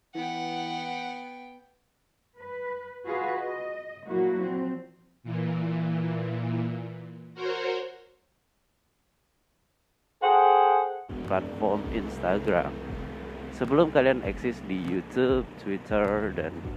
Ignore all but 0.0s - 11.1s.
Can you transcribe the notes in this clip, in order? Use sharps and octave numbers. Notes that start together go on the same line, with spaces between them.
E3 B3 F#5 G5
B4
F4 F#4 G#4 B4 F5
D#5
A#2 F3 F#3 A#3 E4 F#4
F3 C4
A#2 E3
F#4 A#4 C5 C#5
G#4 A4 C5 F#5 G5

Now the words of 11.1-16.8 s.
platform Instagram. Sebelum kalian eksis di YouTube, Twitter dan